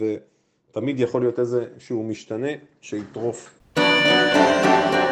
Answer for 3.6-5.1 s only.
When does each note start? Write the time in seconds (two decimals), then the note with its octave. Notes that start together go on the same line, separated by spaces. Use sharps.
3.77 F#3 B3 D4 D5
4.05 F#3 B3 D4
4.34 F#2 F#3 A3 D4 G4 C5
4.63 F#2 F#3 A3 D4 G4 D5
4.92 F#3 C4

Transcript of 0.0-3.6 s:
ותמיד יכול להיות איזה שהוא משתנה שיטרוף